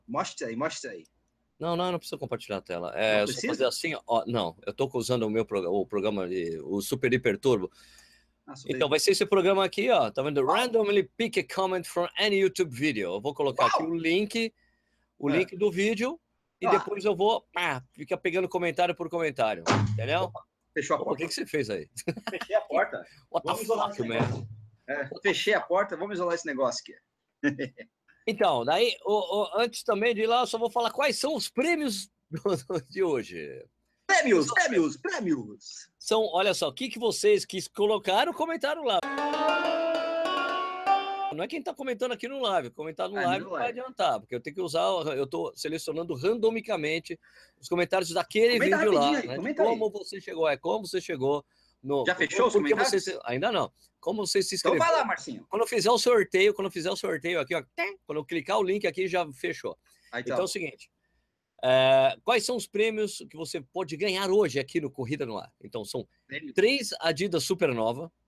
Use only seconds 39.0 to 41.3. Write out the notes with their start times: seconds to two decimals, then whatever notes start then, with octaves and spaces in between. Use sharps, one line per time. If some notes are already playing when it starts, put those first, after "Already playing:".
39.03 C#4
39.18 D4
39.33 D#4
39.48 F4
39.65 E4
39.95 E4
40.25 F#4
40.37 F4
40.49 F#4
40.87 G4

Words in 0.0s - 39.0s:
Mostre aí, mostre aí. Não, não, não precisa compartilhar a tela. É só fazer assim, ó. Não, eu estou usando o meu programa, o programa de, o Super Hiper Turbo. Ah, então vai ser esse programa aqui, ó. Tá vendo? Randomly pick a comment from any YouTube video. Eu vou colocar aqui o link o é. link do vídeo e ah. depois eu vou ah, ficar pegando comentário por comentário. Entendeu? Fechou a porta. O que, que você fez aí? Fechei a porta. What vamos the fuck, man? É, fechei a porta, vamos isolar esse negócio aqui. então, daí, o, o, antes também de ir lá, eu só vou falar quais são os prêmios de hoje. Prêmios, prêmios, prêmios. São, olha só, o que, que vocês que colocaram, comentaram lá.